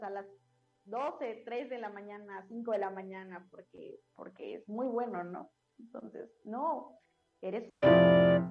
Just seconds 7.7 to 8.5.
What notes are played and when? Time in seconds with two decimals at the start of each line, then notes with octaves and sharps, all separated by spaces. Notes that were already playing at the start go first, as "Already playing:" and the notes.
7.82 F1 A2 F3 D5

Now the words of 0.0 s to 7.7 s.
a las 12, 3 de la mañana, 5 de la mañana, porque, porque es muy bueno, ¿no? Entonces, no, eres